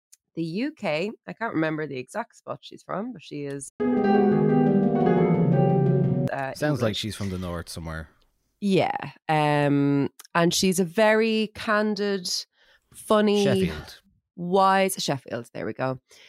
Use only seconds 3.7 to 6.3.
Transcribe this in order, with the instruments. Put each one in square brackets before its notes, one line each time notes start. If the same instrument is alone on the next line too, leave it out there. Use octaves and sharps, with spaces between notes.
[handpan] B3 [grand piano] G#4
[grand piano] G4
[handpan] G#3
[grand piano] G4
[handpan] G#3 [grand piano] F#4
[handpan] D#3 [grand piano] G#4
[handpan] B3 [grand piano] G4
[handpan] G3
A#3
[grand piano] F#4
[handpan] F3
[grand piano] G#4
[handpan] E3 [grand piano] A4
[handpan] C#3
[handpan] F#3 [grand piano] G4
[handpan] C#3
F#3
B2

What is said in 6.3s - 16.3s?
Uh, Sounds English. like she's from the north somewhere. Yeah. Um, and she's a very candid, funny, Sheffield. wise Sheffield. There we go.